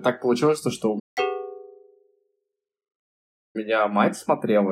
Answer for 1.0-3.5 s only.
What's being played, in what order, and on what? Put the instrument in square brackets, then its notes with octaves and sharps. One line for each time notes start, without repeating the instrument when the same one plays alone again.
[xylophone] G4 G#4 B4 F#5 B6